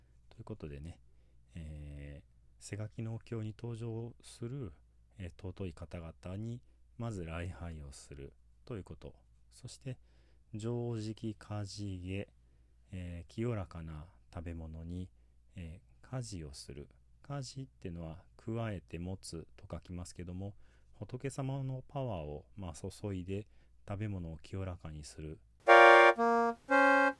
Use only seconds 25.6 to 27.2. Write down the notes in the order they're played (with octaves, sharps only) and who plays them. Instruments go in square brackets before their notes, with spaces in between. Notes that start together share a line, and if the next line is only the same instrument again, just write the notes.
[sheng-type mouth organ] F4 A#4 C#5 D5 F5 G5
A#3
C#4 C5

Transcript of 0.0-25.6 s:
ということでね、えー、背書きのお経に登場する、えー、尊い方々にまず礼拝をするということ。そして、常食家事へ、えー、清らかな食べ物に、えー、家事をする。家事っていうのは加えて持つと書きますけども仏様のパワーを、まあ、注いで食べ物を清らかにする